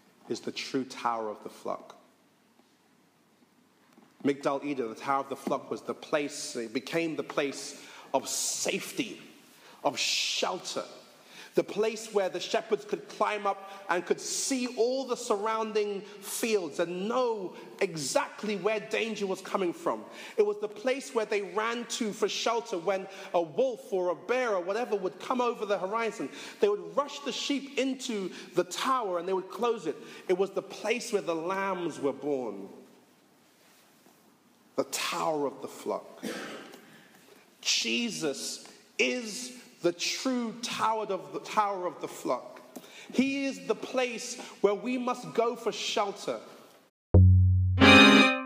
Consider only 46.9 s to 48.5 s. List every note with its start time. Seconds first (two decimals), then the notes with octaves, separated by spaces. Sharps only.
47.14 F#2
47.81 G#3 C4 C#4 G4 D5 D#6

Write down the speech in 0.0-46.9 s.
is the true tower of the flock. Migdal Eder, the Tower of the Flock, was the place, it became the place of safety, of shelter, the place where the shepherds could climb up and could see all the surrounding fields and know exactly where danger was coming from. It was the place where they ran to for shelter when a wolf or a bear or whatever would come over the horizon. They would rush the sheep into the tower and they would close it. It was the place where the lambs were born. The tower of the flock. Jesus is the true tower of the tower of the flock. He is the place where we must go for shelter.